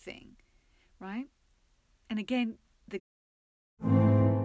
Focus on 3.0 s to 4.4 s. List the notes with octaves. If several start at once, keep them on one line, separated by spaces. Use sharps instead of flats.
G#2 E3 A3 C4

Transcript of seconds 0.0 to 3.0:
thing, right? And again, the